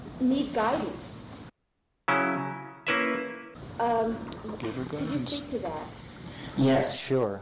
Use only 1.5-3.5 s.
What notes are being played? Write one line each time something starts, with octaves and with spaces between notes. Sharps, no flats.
C#3 F#3 C#4 E4
A#3 C#4 E4 B4 E5